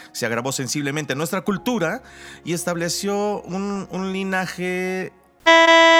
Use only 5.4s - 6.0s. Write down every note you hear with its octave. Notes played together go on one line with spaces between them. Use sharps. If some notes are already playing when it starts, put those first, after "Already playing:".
E4
E4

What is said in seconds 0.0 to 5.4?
se agravó sensiblemente en nuestra cultura y estableció un, un linaje